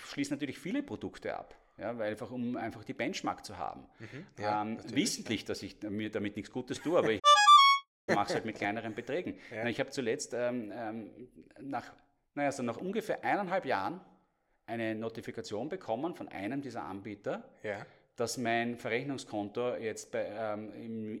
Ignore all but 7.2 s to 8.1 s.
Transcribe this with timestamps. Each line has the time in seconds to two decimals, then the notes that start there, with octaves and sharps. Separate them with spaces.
7.25 D5
7.36 G#5
7.47 D6
7.57 C#6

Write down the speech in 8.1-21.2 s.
mache es halt mit kleineren Beträgen. Ja. Ich habe zuletzt ähm, ähm, nach, naja, also nach ungefähr eineinhalb Jahren eine Notifikation bekommen von einem dieser Anbieter, ja. dass mein Verrechnungskonto jetzt bei, ähm, im,